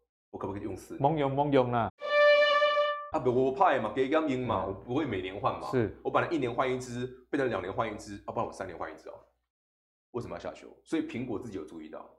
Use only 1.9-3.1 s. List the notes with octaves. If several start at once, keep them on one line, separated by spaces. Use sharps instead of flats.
D5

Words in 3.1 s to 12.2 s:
啊不，我怕嘛，给刚赢嘛，我不会每年换嘛。是，我本来一年换一支，变成两年换一支，啊，不然我三年换一支哦。为什么要下修？所以苹果自己有注意到。